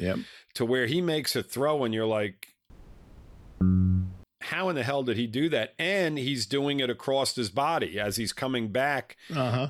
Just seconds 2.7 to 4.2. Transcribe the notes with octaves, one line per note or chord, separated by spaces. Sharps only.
F#2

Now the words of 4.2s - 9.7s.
how in the hell did he do that? And he's doing it across his body as he's coming back, uh-huh.